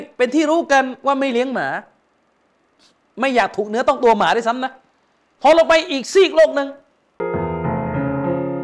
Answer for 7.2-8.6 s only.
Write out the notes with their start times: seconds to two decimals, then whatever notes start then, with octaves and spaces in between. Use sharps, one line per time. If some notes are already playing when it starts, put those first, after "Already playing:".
Already playing: F3 G#4 A#4
7.34 E2
7.64 F1
7.94 C#3
8.24 F3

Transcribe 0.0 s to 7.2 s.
เป็นที่รู้กันว่าไม่เลี้ยงหมาไม่อยากถูกเนื้อต้องตัวหมาด้วยซ้ำนะพอเราไปอีกซีกโลกหนึ่ง